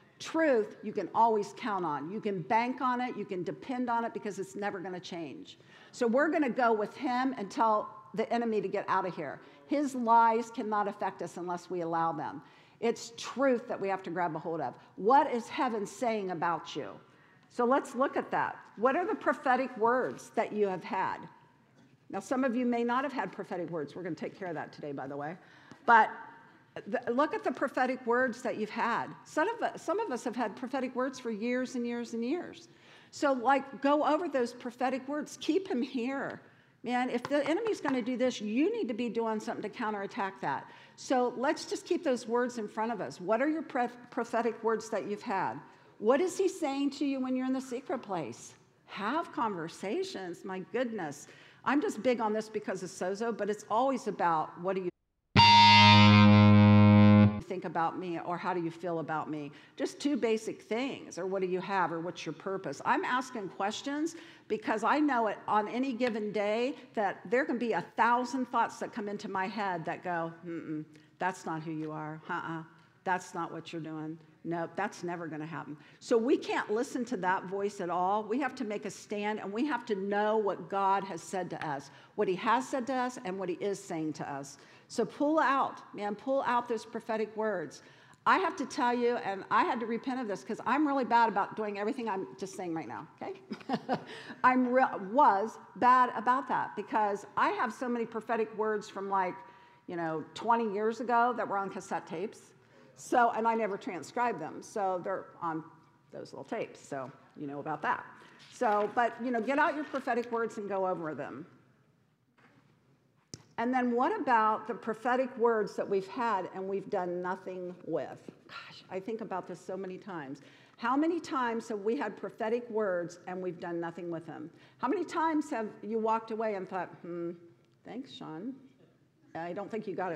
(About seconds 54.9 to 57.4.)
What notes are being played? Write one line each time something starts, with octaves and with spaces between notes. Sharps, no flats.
G#2 A#5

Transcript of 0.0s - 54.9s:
Truth you can always count on. You can bank on it, you can depend on it because it's never going to change. So we're going to go with him and tell the enemy to get out of here. His lies cannot affect us unless we allow them. It's truth that we have to grab a hold of. What is heaven saying about you? So let's look at that. What are the prophetic words that you have had? Now, some of you may not have had prophetic words. We're going to take care of that today, by the way. But look at the prophetic words that you've had. Some of, us, some of us have had prophetic words for years and years and years. So, like, go over those prophetic words. Keep them here. Man, if the enemy's going to do this, you need to be doing something to counterattack that. So let's just keep those words in front of us. What are your prophetic words that you've had? What is he saying to you when you're in the secret place? Have conversations. My goodness. I'm just big on this because of Sozo, but it's always about what do you